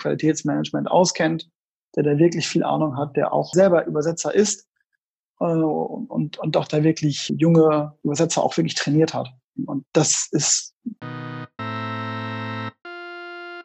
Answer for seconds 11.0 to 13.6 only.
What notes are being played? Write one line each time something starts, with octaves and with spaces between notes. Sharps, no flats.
B2 D#3
A2 C4 E5 A#5
F4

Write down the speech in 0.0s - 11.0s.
Qualitätsmanagement auskennt, der da wirklich viel Ahnung hat, der auch selber Übersetzer ist äh, und, und auch da wirklich junge Übersetzer auch wirklich trainiert hat. Und das ist